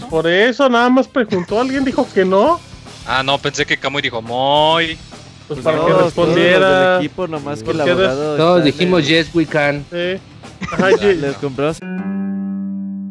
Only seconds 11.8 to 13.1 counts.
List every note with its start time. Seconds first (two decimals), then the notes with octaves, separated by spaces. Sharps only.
11.82 F#3
11.98 G2